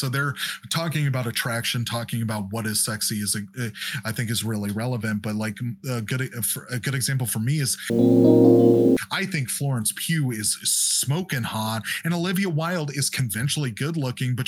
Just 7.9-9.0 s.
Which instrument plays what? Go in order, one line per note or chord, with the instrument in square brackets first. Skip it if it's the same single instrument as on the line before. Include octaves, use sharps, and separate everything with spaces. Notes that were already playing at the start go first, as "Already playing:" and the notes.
Already playing: [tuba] A#2 [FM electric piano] F#3 A#3
[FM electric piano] C4
C#4
C4 D#4
C#4 F4
A#3 C#4
G#3 C4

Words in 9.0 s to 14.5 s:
I think Florence Pugh is smoking hot, and Olivia Wilde is conventionally good looking, but